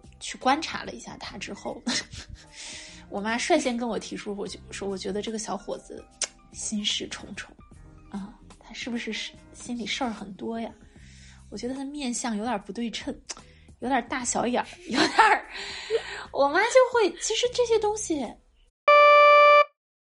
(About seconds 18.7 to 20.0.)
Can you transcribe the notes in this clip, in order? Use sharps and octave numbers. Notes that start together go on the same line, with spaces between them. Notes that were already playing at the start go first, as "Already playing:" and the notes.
D5